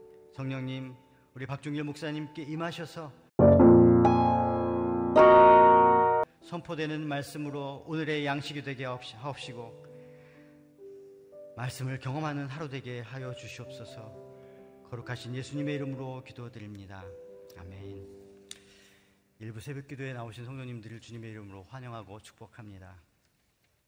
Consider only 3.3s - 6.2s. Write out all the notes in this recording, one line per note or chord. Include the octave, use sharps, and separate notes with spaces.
F#1 D5
F2 A#2
G#5
F#4 A#4 D#5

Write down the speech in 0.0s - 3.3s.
성령님 우리 박종길 목사님께 임하셔서